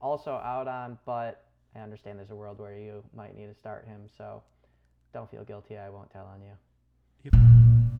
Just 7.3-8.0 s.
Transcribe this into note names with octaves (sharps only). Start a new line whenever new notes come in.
A#2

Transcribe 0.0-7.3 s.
also out on, but I understand there's a world where you might need to start him, so don't feel guilty. I won't tell on you. You